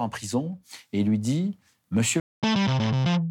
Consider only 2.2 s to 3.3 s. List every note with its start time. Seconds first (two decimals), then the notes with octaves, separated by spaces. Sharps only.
2.44 A3
2.56 G3
2.67 C3
2.80 A2
2.93 C3
3.05 F3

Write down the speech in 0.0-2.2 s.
en prison et lui dit, Monsieur